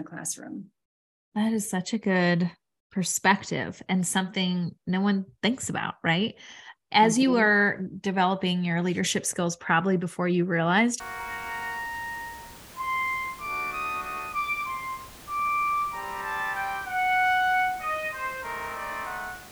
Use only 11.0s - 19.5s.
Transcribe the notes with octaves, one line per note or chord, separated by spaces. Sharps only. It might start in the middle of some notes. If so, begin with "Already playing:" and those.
Already playing: A#3 F#4
A#5
C6
A3 D4 F#4 D6
D#6
D#6
D6
C6
D6
G3 C4 G4 A#5
A5
G5
F#5
D#5
C5
A3 C4 D#4 A#4
D5
F#5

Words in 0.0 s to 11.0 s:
the classroom. That is such a good perspective and something no one thinks about, right? As mm-hmm. you were developing your leadership skills, probably before you realized